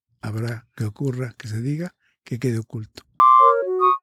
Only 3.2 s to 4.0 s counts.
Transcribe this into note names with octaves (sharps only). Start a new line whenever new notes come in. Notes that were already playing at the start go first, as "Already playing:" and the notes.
Already playing: C6 D6
A#4 C#5
F#4
C#6 D#6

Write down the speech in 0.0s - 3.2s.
habrá que ocurra, que se diga, que quede oculto.